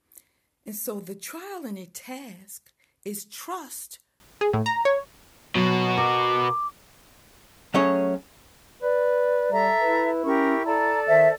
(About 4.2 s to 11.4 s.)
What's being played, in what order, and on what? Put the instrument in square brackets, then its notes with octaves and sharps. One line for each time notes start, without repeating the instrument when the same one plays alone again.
[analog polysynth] G#4
A2
A#5
C#5
[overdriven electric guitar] B2 F#4 [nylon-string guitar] F#3
[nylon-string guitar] A#4 [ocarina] D6
[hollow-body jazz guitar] F#3 A3 C#4 G#4 C#5
[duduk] B4 [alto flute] D5
[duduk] G3 [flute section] A4 E5 A#5
[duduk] E4 [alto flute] B4
[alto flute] C#4 [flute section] G4 A#4 C#6
[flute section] A4 D5 A5 [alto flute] A#5
[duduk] D#3 [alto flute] C5 [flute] E5